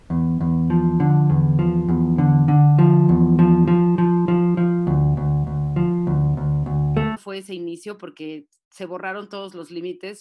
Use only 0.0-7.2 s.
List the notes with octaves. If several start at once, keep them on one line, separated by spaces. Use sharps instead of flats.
E2
E2
F3
D3
E2
F3
E2
D3
D3
F3
E2
F3
F3
F3
F3
F3
D2
D2
D2
F3
D2
D2
D2
A3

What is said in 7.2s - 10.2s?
fue ese inicio porque se borraron todos los límites,